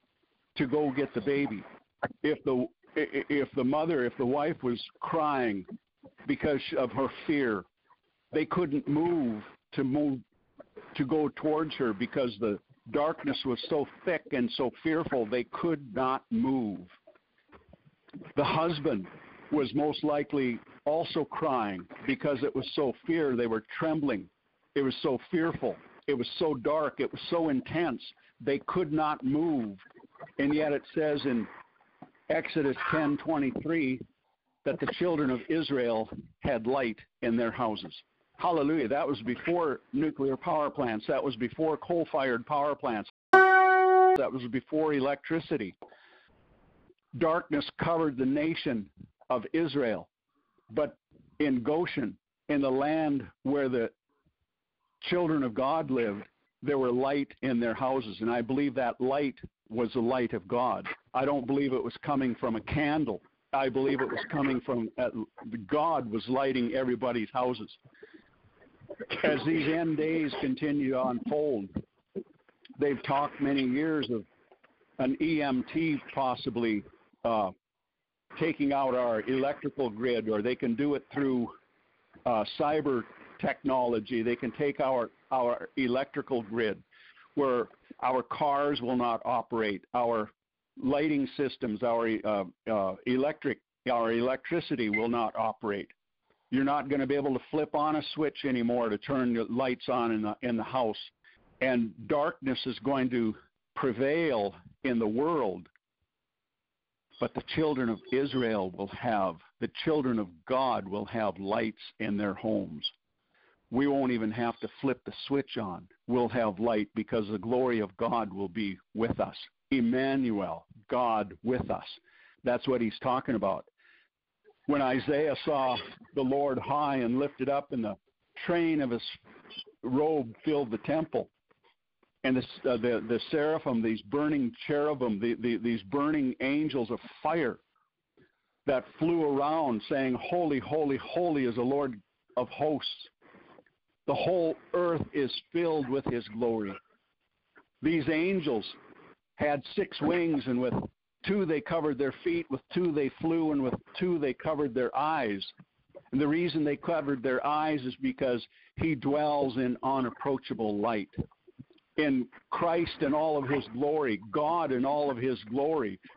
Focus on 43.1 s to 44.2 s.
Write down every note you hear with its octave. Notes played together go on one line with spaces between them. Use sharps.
F#4